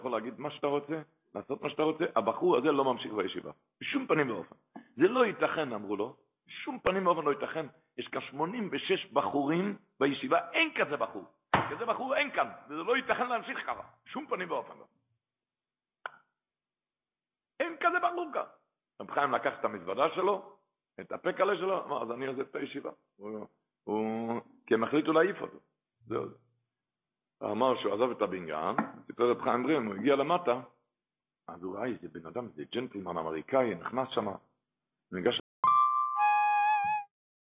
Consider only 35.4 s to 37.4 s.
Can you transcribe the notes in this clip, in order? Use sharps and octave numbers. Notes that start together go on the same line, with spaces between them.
C6 D6
G#5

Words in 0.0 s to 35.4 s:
יכול להגיד מה שאתה רוצה, לעשות מה שאתה רוצה, הבחור הזה לא ממשיך בישיבה. בשום פנים ואופן. זה לא ייתכן, אמרו לו, בשום פנים ואופן לא ייתכן. יש כאן 86 בחורים בישיבה, אין כזה בחור. כזה בחור אין כאן, וזה לא ייתכן להמשיך ככה. בשום פנים ואופן לא. אין כזה בחור כאן. רב חיים לקח את המזוודה שלו, את הפקלה שלו, אמר, אז אני עוזב את הישיבה. הוא, הוא, כי הם החליטו להעיף אותו. זהו זה. אמר שהוא עזב את הבניין, סיפר רב חיים ברים, הוא הגיע למטה, אז הוא ראה איזה בן אדם, איזה ג'נטלמן אמריקאי, נכנס שם, ניגש